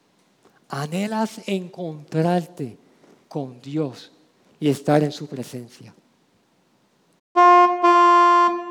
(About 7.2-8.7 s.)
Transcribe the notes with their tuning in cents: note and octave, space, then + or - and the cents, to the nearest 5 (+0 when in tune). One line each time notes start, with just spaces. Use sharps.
F4 +25
F4 +0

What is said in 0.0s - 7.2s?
¿Anhelas encontrarte con Dios y estar en su presencia?